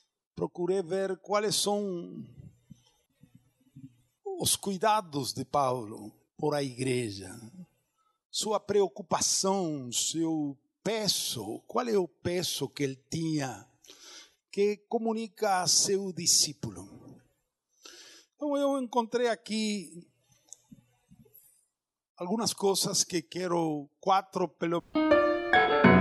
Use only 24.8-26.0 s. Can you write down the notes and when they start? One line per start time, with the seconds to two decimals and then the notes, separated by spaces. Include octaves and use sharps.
24.95 D#4
25.11 F4 D5
25.53 A4 F5 F#5 G#6
25.68 G#4 A4 D5
25.84 F1 F#2 B3 G#4 C#7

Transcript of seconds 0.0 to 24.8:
procurei ver quais são os cuidados de Paulo por a igreja, sua preocupação, seu peso, qual é o peso que ele tinha que comunica a seu discípulo. Então eu encontrei aqui algumas coisas que quero, quatro pelo